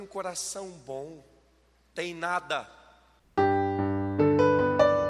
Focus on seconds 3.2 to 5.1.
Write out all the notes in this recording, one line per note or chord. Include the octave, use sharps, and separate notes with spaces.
G2 G4
G2
D3 A4
B4
B3 B4
D5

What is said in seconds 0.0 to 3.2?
um coração bom. Tem nada.